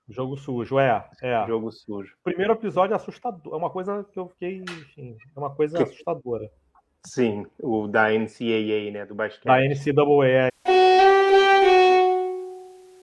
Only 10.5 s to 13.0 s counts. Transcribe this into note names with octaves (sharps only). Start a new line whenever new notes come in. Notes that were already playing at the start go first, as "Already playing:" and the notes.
F#4
G4
G4
F#4